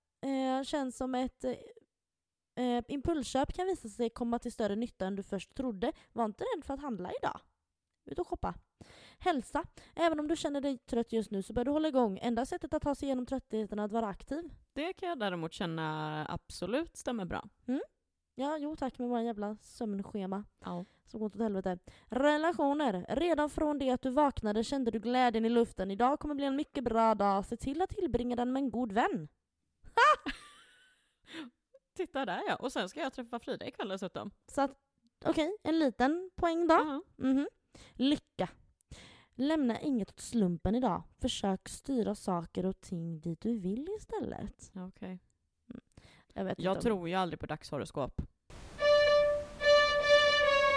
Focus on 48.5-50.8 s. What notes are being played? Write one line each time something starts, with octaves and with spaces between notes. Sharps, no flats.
D5
D5
D5
C#5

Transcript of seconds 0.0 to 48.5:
eh, känns som ett eh, impulsköp kan visa sig komma till större nytta än du först trodde. Var inte rädd för att handla idag. Ut och shoppa. Hälsa. Även om du känner dig trött just nu så bör du hålla igång. Enda sättet att ta sig igenom tröttheten är att vara aktiv. Det kan jag däremot känna absolut stämmer bra. Ja, jo tack med våra jävla sömnschema Ja. som går åt helvete. Relationer. Redan från det att du vaknade kände du glädjen i luften. Idag kommer bli en mycket bra dag. Se till att tillbringa den med en god vän. Titta där ja. Och sen ska jag träffa Frida ikväll dessutom. Så att, okej, en liten poäng då. Ja. Mhm. Lycka. Lämna inget åt slumpen idag. Försök styra saker och ting dit du vill istället. Okej. Jag vet Jag inte. tror ju aldrig på dagshoroskop